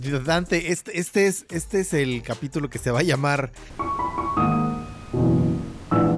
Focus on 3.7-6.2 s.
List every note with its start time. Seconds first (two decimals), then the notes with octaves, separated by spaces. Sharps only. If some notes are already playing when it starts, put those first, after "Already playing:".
3.79 C#6
3.99 B5
4.18 C#6
4.37 G#2 D#3 A#3 D#6
5.13 F#1 E2 B2
5.91 A#1 G#2 E3 E6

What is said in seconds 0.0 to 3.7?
Dante, este, este, es, este es el capítulo que se va a llamar